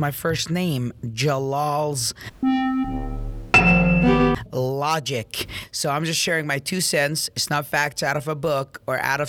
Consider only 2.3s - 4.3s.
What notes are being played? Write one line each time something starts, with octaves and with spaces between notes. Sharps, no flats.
C4
D1
G#1 F3 E7
B3 G4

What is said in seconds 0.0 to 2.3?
my first name, Jalal's